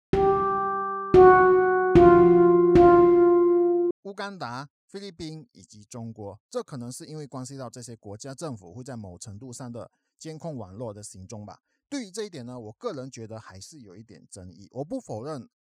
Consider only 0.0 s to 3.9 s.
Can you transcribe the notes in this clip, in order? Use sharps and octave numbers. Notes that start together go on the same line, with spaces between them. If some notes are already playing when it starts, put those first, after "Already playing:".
G4
F#4
F4
F4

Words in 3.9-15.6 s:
乌干达、菲律宾以及中国，这可能是因为关系到这些国家政府会在某程度上的监控网络的行踪吧。对于这一点呢，我个人觉得还是有一点争议。我不否认